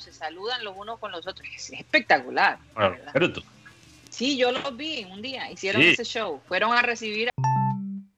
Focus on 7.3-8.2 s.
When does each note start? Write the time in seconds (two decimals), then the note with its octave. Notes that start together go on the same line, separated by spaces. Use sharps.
7.38 C3
7.44 A5
7.56 G3